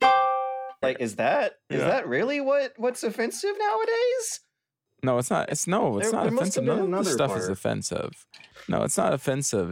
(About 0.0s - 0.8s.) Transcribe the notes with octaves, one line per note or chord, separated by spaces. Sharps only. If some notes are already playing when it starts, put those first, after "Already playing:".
C5 G5 D6